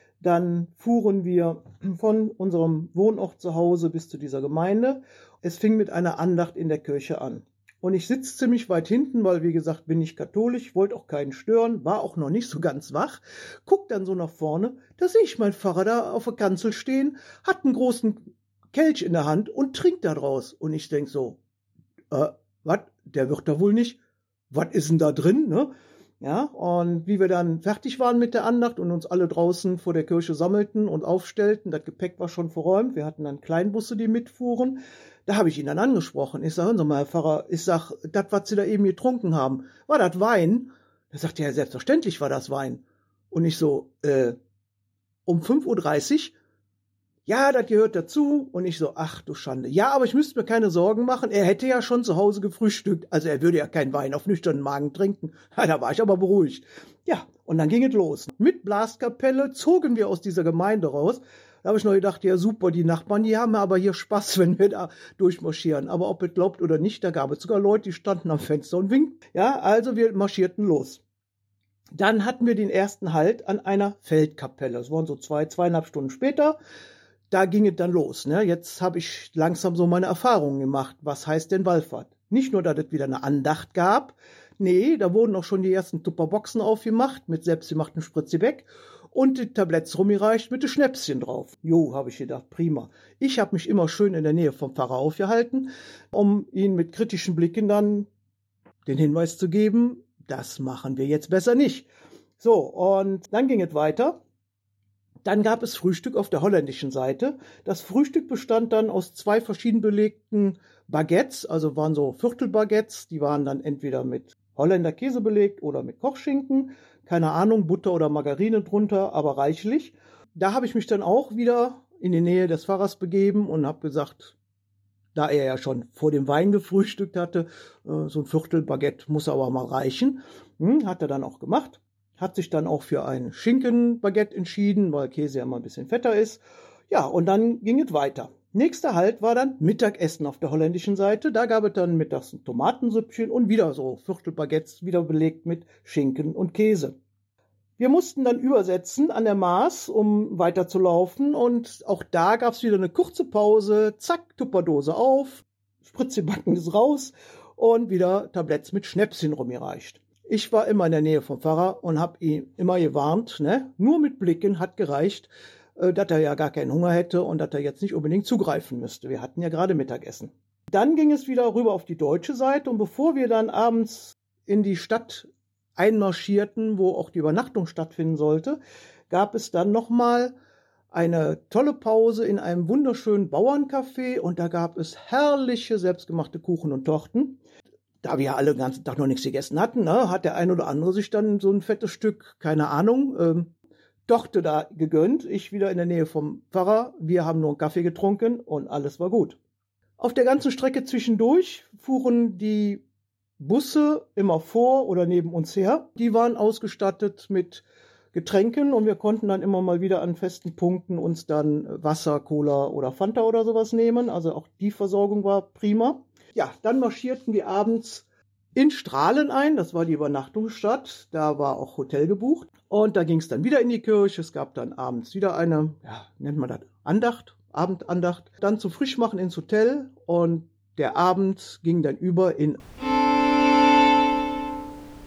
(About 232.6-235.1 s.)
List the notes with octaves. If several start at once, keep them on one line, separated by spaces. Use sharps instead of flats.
C4 D4 A4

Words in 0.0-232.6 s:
Dann fuhren wir von unserem Wohnort zu Hause bis zu dieser Gemeinde. Es fing mit einer Andacht in der Kirche an. Und ich sitze ziemlich weit hinten, weil, wie gesagt, bin ich katholisch, wollte auch keinen stören, war auch noch nicht so ganz wach. Guck dann so nach vorne, da sehe ich meinen Pfarrer da auf der Kanzel stehen, hat einen großen Kelch in der Hand und trinkt da draus. Und ich denk so, äh, was? Der wird da wohl nicht. Was ist denn da drin, ne? Ja, und wie wir dann fertig waren mit der Andacht und uns alle draußen vor der Kirche sammelten und aufstellten, das Gepäck war schon verräumt, wir hatten dann Kleinbusse, die mitfuhren, da habe ich ihn dann angesprochen. Ich sage, hören Sie mal, Herr Pfarrer, ich sag, das, was Sie da eben getrunken haben, war das Wein? Er, ja, selbstverständlich war das Wein. Und ich so, äh, um 5.30 Uhr ja, das gehört dazu. Und ich so, ach du Schande. Ja, aber ich müsste mir keine Sorgen machen. Er hätte ja schon zu Hause gefrühstückt. Also er würde ja keinen Wein auf nüchternen Magen trinken. Da war ich aber beruhigt. Ja, und dann ging es los. Mit Blaskapelle zogen wir aus dieser Gemeinde raus. Da habe ich noch gedacht, ja super, die Nachbarn, die haben aber hier Spaß, wenn wir da durchmarschieren. Aber ob es glaubt oder nicht, da gab es sogar Leute, die standen am Fenster und winkten. Ja, also wir marschierten los. Dann hatten wir den ersten Halt an einer Feldkapelle. Das waren so zwei, zweieinhalb Stunden später da ging es dann los. Ne? Jetzt habe ich langsam so meine Erfahrungen gemacht. Was heißt denn Wallfahrt? Nicht nur, dass es wieder eine Andacht gab. Nee, da wurden auch schon die ersten Tupperboxen aufgemacht mit selbstgemachten Spritzebeck und die Tabletts rumgereicht mit den Schnäpschen drauf. Jo, habe ich gedacht, prima. Ich habe mich immer schön in der Nähe vom Pfarrer aufgehalten, um ihn mit kritischen Blicken dann den Hinweis zu geben, das machen wir jetzt besser nicht. So, und dann ging es weiter. Dann gab es Frühstück auf der holländischen Seite. Das Frühstück bestand dann aus zwei verschieden belegten Baguettes, also waren so Viertelbaguettes, die waren dann entweder mit Holländer Käse belegt oder mit Kochschinken, keine Ahnung, Butter oder Margarine drunter, aber reichlich. Da habe ich mich dann auch wieder in die Nähe des Pfarrers begeben und habe gesagt, da er ja schon vor dem Wein gefrühstückt hatte, äh, so ein Viertel Baguette muss aber mal reichen. Hm, hat er dann auch gemacht hat sich dann auch für ein Schinkenbaguette entschieden, weil Käse ja immer ein bisschen fetter ist. Ja, und dann ging es weiter. Nächster Halt war dann Mittagessen auf der holländischen Seite. Da gab es dann mittags ein Tomatensüppchen und wieder so Viertelbaguettes, wieder belegt mit Schinken und Käse. Wir mussten dann übersetzen an der Maß, um weiterzulaufen. Und auch da gab es wieder eine kurze Pause. Zack, Tupperdose auf, Spritzebacken ist raus und wieder Tabletts mit Schnäpschen rumgereicht. Ich war immer in der Nähe vom Pfarrer und habe ihn immer gewarnt, ne? Nur mit Blicken hat gereicht, äh, dass er ja gar keinen Hunger hätte und dass er jetzt nicht unbedingt zugreifen müsste. Wir hatten ja gerade Mittagessen. Dann ging es wieder rüber auf die deutsche Seite und bevor wir dann abends in die Stadt einmarschierten, wo auch die Übernachtung stattfinden sollte, gab es dann nochmal eine tolle Pause in einem wunderschönen Bauerncafé und da gab es herrliche selbstgemachte Kuchen und Torten da wir alle den ganzen Tag noch nichts gegessen hatten, ne, hat der ein oder andere sich dann so ein fettes Stück, keine Ahnung, ähm, Tochter da gegönnt. Ich wieder in der Nähe vom Pfarrer. Wir haben nur einen Kaffee getrunken und alles war gut. Auf der ganzen Strecke zwischendurch fuhren die Busse immer vor oder neben uns her. Die waren ausgestattet mit Getränken und wir konnten dann immer mal wieder an festen Punkten uns dann Wasser, Cola oder Fanta oder sowas nehmen. Also auch die Versorgung war prima. Ja, dann marschierten wir abends in Strahlen ein, das war die Übernachtungsstadt, da war auch Hotel gebucht und da ging es dann wieder in die Kirche, es gab dann abends wieder eine, ja, nennt man das, Andacht, Abendandacht, dann zum Frischmachen ins Hotel und der Abend ging dann über in